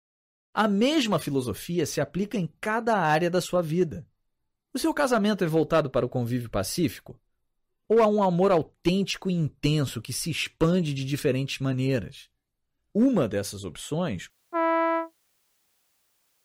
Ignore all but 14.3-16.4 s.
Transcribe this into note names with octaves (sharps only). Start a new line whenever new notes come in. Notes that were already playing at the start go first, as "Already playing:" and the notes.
E4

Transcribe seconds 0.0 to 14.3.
A mesma filosofia se aplica em cada área da sua vida. O seu casamento é voltado para o convívio pacífico? Ou há um amor autêntico e intenso que se expande de diferentes maneiras? Uma dessas opções